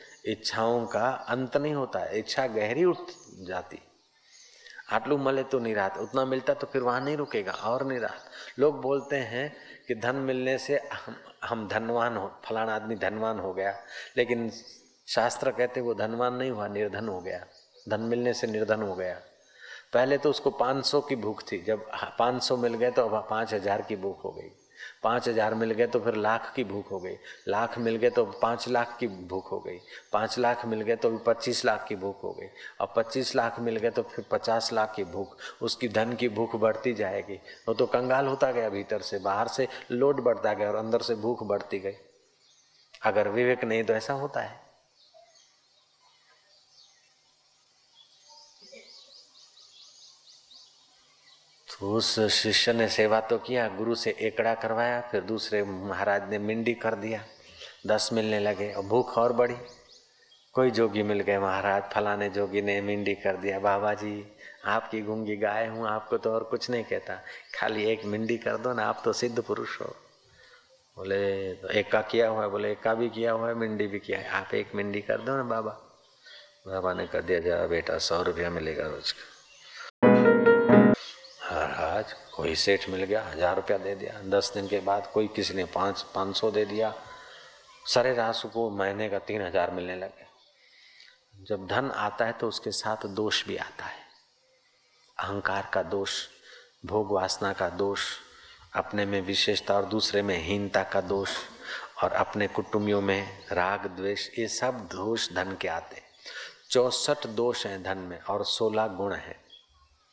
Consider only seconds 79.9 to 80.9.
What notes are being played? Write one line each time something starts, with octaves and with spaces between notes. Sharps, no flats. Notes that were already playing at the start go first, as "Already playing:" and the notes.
B2 G#3 B4
A#4
A#4
B2 G#3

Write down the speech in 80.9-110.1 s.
हर आज कोई सेठ मिल गया, हज़ार रुपया दे दिया। दस दिन के बाद कोई किसी ने पाँच पाँच सौ दे दिया। सरे रासु को महीने का तीन हज़ार मिलने लगे। जब धन आता है तो उसके साथ दोष भी आता है। अहंकार का दोष, भोग वासना का दोष, अपने में विशेषता और दूसरे में हीनता का दोष, और अपने कुटुंबियों में राग, द्वेष, ये सब दोष धन के आते हैं। चौसठ दोष हैं धन में और सोलह गुण है।